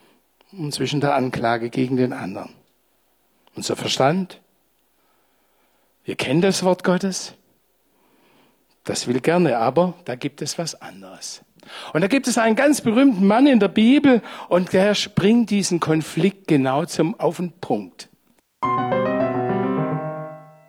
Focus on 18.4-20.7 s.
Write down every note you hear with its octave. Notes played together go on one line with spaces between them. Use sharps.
B2 C6
B2 F#5
G3 C5
C4 D#5
B2 E5
B2
G3
C4
D#3
D#3